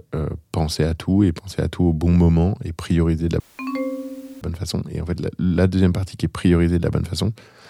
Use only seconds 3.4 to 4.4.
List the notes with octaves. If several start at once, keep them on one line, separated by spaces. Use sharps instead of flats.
C4
C#4
C5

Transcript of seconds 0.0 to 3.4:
euh, penser à tout, et penser à tout au bon moment, et prioriser de la